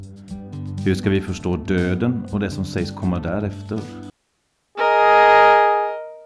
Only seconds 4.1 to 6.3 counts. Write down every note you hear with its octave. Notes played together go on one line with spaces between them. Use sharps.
G#4 A#4 D#5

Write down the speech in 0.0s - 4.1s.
Hur ska vi förstå döden och det som sägs komma därefter?